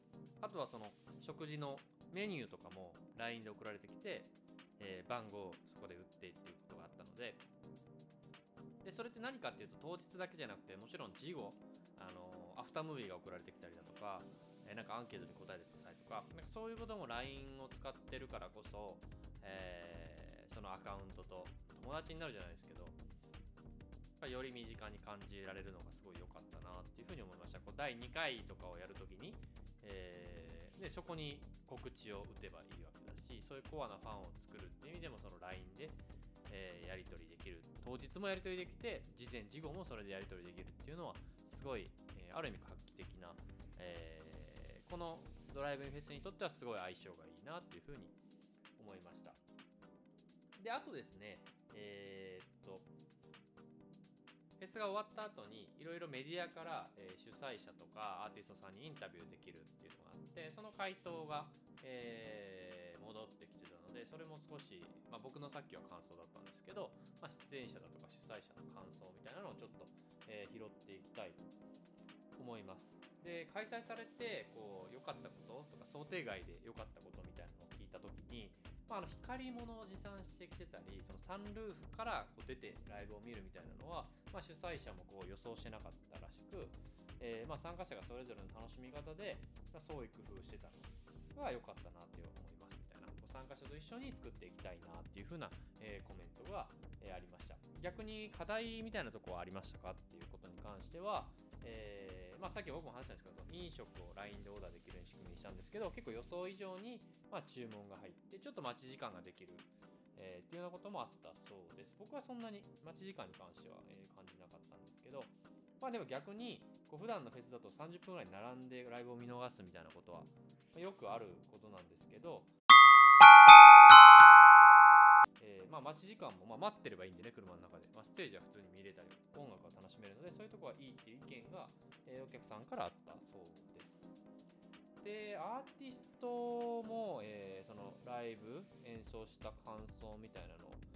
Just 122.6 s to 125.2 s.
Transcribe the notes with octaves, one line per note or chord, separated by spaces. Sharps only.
C#6 D#6 B6 C7
G#5 A5 C#6 F6 F#6 D7
G#5 A5 D#6 C#7 D#7
C6 E6 F#6
F#6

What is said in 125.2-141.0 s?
えー、まあ待ち時間もまあ待ってればいいんでね車の中で、まあ、ステージは普通に見れたり音楽は楽しめるのでそういうとこはいいっていう意見が、え、お客さんからあったそうです。でアーティストも、えー、そのライブ演奏した感想みたいなのを、